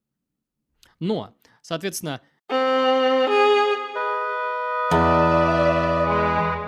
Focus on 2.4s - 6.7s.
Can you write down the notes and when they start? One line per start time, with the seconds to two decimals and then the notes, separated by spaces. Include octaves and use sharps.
2.50 C4
3.30 G#4
3.95 B4 D#5
4.91 E2 D5 E5
6.07 G#3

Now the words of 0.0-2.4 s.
Но, соответственно,